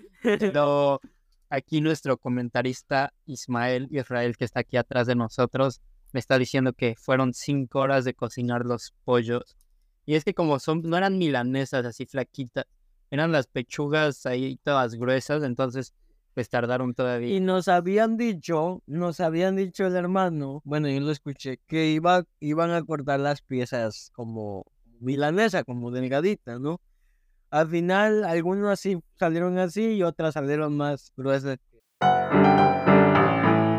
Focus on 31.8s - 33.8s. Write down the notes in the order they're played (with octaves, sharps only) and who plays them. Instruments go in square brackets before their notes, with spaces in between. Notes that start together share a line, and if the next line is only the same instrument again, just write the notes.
[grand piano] F#1 F#5
F#2 D3 G3 D4
G5
F#1 G5
F#2 D3 G3 D4
A1
A2 E3